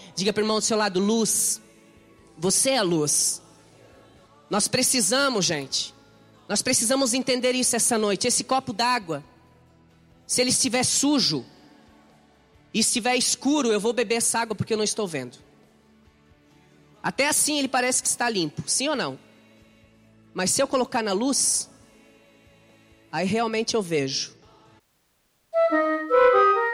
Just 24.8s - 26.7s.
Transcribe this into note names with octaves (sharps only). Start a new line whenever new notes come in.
E5
D#4
B4 C5 E6
G4 D#6
A#4